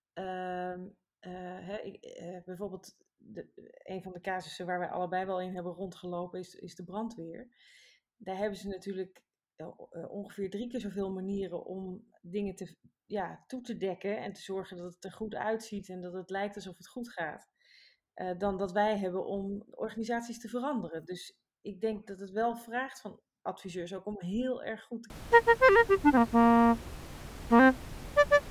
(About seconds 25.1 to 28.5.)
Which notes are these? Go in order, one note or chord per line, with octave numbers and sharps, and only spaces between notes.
A#4
A#4
C5
G4
A#4
G4
D4
C4
A#3
A#3
A#3
C4
D5
D5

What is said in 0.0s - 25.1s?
uh, uh, hè, ik, uh, bijvoorbeeld de, een van de casussen waar wij allebei wel in hebben rondgelopen is, is de brandweer. Daar hebben ze natuurlijk ongeveer drie keer zoveel manieren om dingen te, ja, toe te dekken en te zorgen dat het er goed uitziet en dat het lijkt alsof het goed gaat. Uh, dan dat wij hebben om organisaties te veranderen. Dus ik denk dat het wel vraagt van adviseurs ook om heel erg goed te